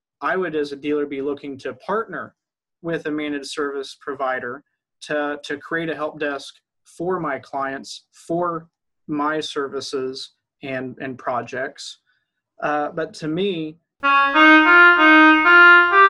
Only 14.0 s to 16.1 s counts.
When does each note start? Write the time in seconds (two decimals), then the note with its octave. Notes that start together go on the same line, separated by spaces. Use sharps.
14.04 C#4
14.35 D#4
14.66 F4
14.98 D#4
15.45 F4
15.92 G4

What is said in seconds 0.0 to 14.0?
I would, as a dealer, be looking to partner with a managed service provider to, to create a help desk for my clients, for my services and, and projects. Uh, but to me,